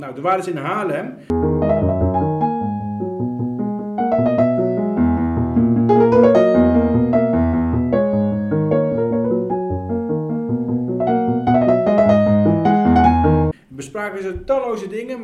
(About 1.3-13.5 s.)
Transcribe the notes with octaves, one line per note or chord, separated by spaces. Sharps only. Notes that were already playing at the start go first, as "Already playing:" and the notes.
Already playing: E2 G#4
D#3
G#3 D#5
E5
D#5
F#2
E5
F#2
G#5
D#3
A#3 G#5
G#2
G#2
F#3
B2
B2
G#3
G#3
A#3 F#5
E5
B2
D#5
B2 E5
F#3
G#3
E2
E2
B2
A#2
A#2
G#4
A#3 A#4
A#3 B4
C#5
F#3 D#5
E2
A#3
B2
A#3 E5
E2
E2
B2
G#3 C#5
G#2
G#2
D#3
A#3 C#5
A#2
A#4
A#2 C#5
B4
F#3
F#3 G#5
F#2
A#3
D#3
A#3
B2
B2
F#3
E5
A#3 F#5
B2
B2 F#5
E5
D#5
F#3 E5
G#3 D#5
E5
G#2 D#5
G#2
E3
G#3 F#5
E2
F#5
E2 G#5
D#3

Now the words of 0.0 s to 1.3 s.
Nou, toen waren ze in Haarlem.